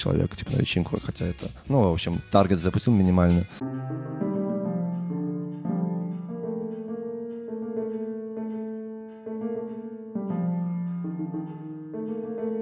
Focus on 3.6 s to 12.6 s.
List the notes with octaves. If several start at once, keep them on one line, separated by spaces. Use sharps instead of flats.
C3
D#3
D#3
G3
G3
G3
F3
D3
F3
G3
A#3
A3
A#3
A3
A#3
A3
A3
A3
A#3
A3
G3
F3
D#3
D#3
D#3
A3
A#3
A#3
A3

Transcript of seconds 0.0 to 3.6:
человек, типа, на вечеринку, хотя это, ну, в общем, таргет запустил минимально.